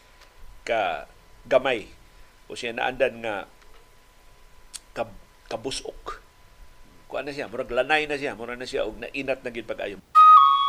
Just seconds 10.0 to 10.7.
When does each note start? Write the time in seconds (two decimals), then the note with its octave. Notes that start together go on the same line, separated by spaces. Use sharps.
10.15 D#6
10.37 C#6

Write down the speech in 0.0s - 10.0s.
ka gamay o siya naandan nga ka, kabusok. Kuan na siya murag lanay na siya murag na siya og nainat na gid pag-ayo.